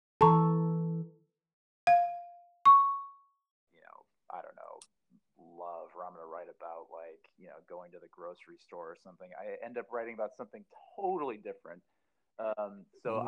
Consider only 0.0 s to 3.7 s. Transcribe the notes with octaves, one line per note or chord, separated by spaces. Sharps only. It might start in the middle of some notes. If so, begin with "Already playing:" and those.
E3 A4 A5 A#5 C#6
F5
C#6